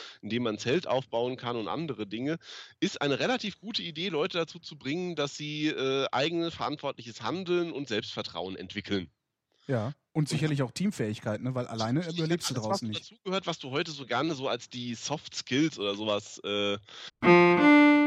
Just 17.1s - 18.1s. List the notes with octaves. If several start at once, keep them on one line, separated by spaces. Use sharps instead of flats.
F3
D4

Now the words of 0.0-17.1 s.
in dem man Zelt aufbauen kann und andere Dinge, ist eine relativ gute Idee, Leute dazu zu bringen, dass sie äh, eigenes verantwortliches Handeln und Selbstvertrauen entwickeln. Ja. Und sicherlich auch Teamfähigkeit, ne? weil alleine überlebst du draußen was nicht. dazu gehört, was du heute so gerne so als die Soft Skills oder sowas äh,